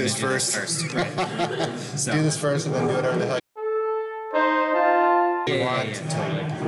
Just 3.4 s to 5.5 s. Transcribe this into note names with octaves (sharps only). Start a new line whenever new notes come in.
A4
D#4 C5
F4 A5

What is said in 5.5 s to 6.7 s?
yeah, you yeah, want. yeah, totally.